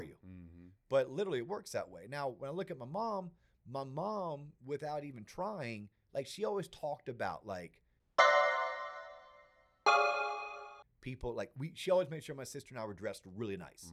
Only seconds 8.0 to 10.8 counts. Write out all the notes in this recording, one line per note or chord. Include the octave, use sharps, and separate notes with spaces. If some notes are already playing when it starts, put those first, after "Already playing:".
C5 D5 E5 F#5 A#5 C6
G#4 C#5 D5 F5 D#6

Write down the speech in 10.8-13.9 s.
people, like we, she always made sure my sister and I were dressed really nice.